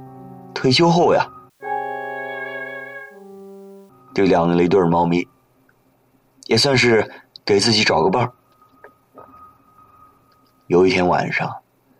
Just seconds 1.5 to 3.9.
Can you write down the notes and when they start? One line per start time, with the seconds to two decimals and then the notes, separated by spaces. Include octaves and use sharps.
1.63 C3 G#4 C#5 G5 G#5
3.12 G3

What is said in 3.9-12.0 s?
就养了一对猫咪，也算是给自己找个伴有一天晚上，